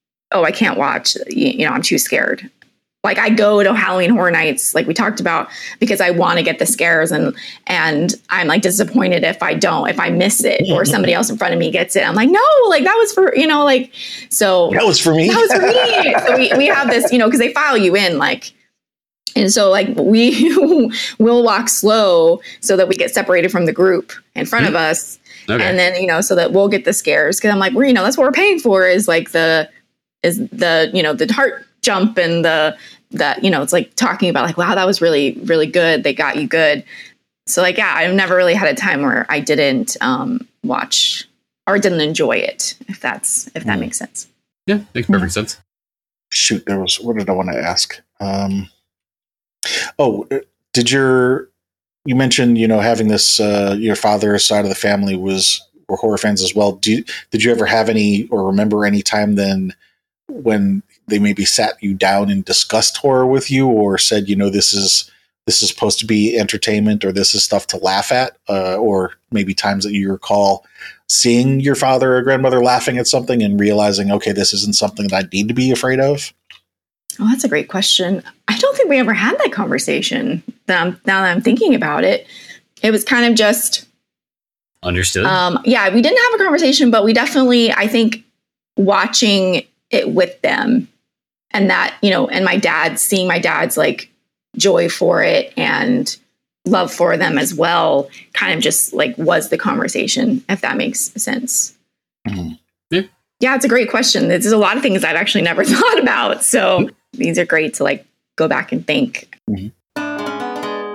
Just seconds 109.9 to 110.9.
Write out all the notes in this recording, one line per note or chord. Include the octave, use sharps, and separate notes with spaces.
A2 D4
G#3
C#4
B3
D4
G#3